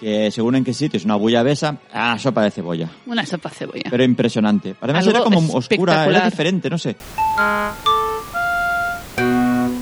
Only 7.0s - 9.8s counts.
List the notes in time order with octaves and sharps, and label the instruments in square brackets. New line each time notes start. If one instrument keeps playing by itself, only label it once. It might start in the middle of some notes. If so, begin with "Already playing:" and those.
[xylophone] A5
[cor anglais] G#3 [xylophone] F6
[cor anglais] A4 [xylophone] D6
[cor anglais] F5
[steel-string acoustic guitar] B2 [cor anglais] F#4 [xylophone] G6 D7